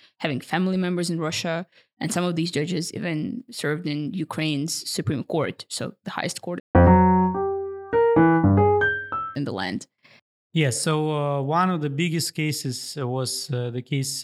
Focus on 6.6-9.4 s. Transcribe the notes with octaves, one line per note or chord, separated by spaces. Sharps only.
F2
F#3
G4
A#4
E3
G2
G#4
G6
E6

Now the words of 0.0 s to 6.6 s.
having family members in Russia, and some of these judges even served in Ukraine's Supreme Court, so the highest court